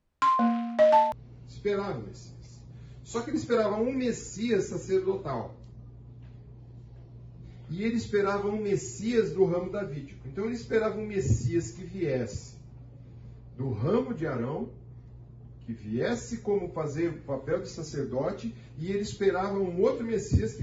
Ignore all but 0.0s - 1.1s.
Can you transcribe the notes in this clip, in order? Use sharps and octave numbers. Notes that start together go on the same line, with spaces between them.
C6
A#3
D#5
A5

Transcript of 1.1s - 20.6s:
Esperava o Messias. Só que ele esperava um Messias sacerdotal. E ele esperava um Messias do ramo davídico. Então ele esperava um Messias que viesse do ramo de Arão, que viesse como fazer o papel de sacerdote, e ele esperava um outro Messias que